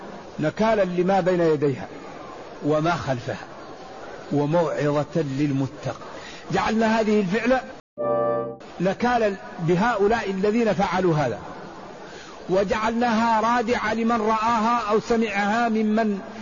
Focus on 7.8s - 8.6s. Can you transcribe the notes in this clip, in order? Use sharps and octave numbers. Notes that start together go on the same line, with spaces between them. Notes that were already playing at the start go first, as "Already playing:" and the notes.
C2 A#2 G3 A#3 D5